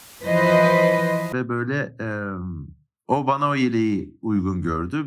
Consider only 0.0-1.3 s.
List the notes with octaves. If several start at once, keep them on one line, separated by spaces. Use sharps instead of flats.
E3 F3 B4 C5 D#5